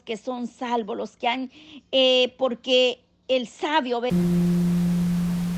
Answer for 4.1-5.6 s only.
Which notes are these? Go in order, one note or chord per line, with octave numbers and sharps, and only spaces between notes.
F3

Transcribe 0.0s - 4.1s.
que son salvos, los que han, eh, porque el sabio ve